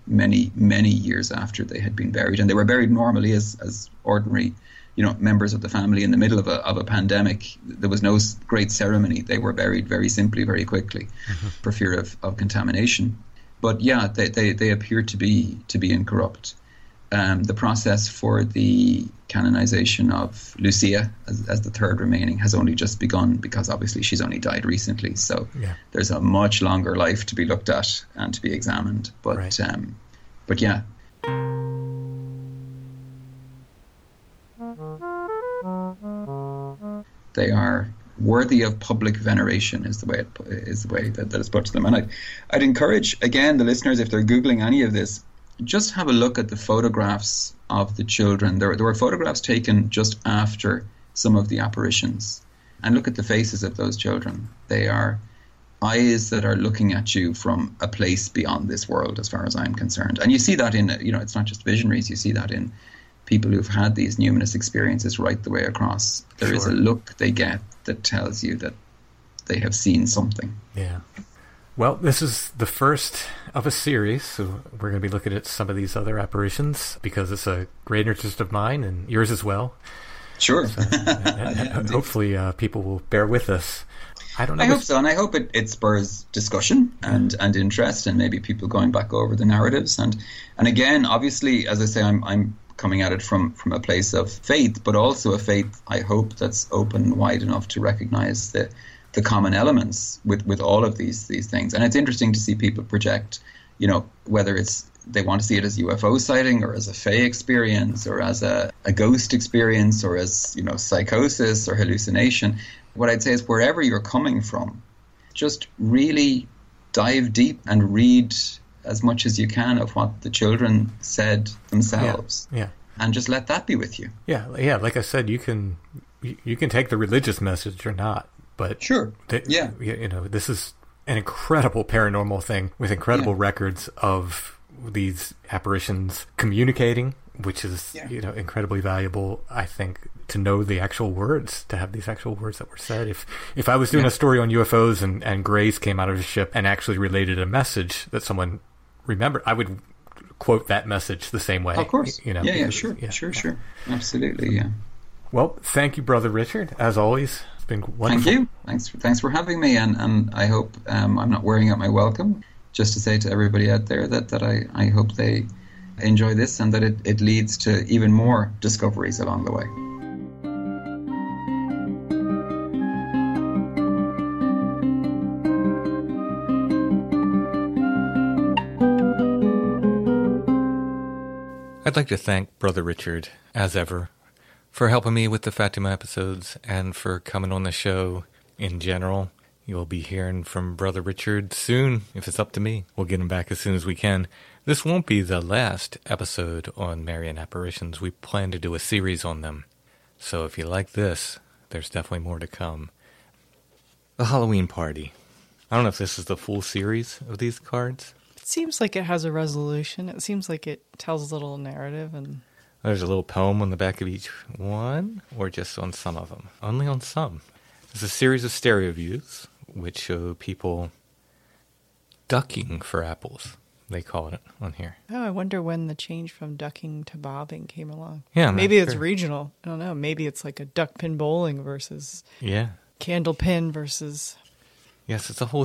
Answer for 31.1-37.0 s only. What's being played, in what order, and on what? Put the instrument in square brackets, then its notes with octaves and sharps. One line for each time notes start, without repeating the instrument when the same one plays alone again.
[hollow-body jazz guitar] C3 A#4
[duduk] A#3
D#3
F4
A4
B4
F#3
G#3
C#3
G#3